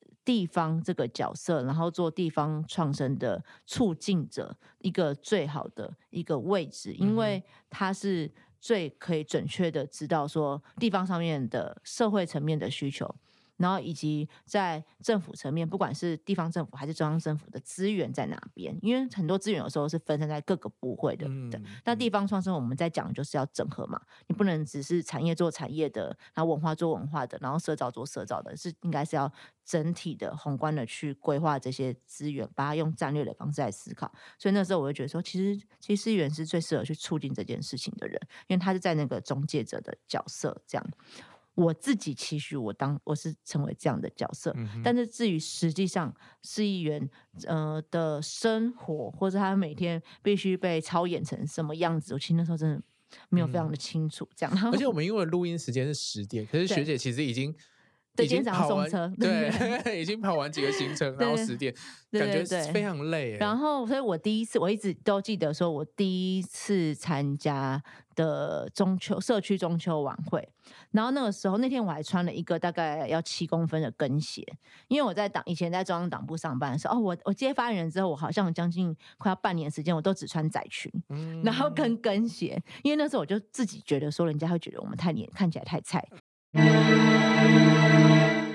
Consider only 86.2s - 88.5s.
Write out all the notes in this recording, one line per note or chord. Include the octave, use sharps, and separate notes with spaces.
D#3 A3 E4 B6